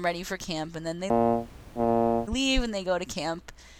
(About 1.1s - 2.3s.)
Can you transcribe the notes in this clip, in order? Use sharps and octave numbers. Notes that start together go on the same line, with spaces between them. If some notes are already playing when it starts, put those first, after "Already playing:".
Already playing: A#2
A#2